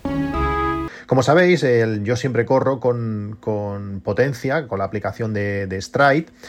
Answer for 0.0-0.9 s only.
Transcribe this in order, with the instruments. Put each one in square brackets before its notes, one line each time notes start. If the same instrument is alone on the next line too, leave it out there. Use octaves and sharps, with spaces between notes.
[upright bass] D#2 D3 [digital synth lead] C#4
[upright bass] C#2 [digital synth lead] E4 [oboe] G#4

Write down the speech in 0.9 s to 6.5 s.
Como sabéis, yo siempre corro con, con, potencia, con la aplicación de, de Stride,